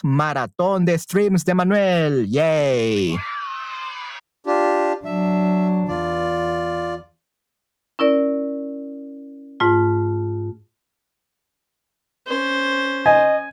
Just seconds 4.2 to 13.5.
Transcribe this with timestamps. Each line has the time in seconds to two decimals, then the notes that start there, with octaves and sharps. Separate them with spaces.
4.46 D4 F4 G4
5.05 F#3 D4 E5
5.88 E2 F4 D5
7.99 C#4 E4 A#4 D5
9.60 G#2 A3 F4
12.27 C#4 C5
13.06 D#5 G#5